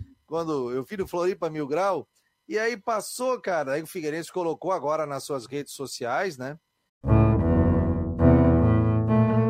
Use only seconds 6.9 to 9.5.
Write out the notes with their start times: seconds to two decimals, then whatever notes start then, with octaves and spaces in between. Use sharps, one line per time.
7.05 C#2 A2
7.41 F#1 E2
8.19 E2 C3
8.58 A2
9.08 A#2 A3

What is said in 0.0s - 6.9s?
quando eu fui no Floripa Mil Grau, e aí passou, cara, aí o Figueirense colocou agora nas suas redes sociais, né?